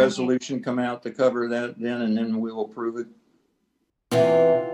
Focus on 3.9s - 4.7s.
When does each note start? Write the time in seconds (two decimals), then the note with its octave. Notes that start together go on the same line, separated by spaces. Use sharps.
4.11 E2 C3 E3 F4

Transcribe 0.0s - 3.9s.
resolution come out to cover that then, and then we will prove it?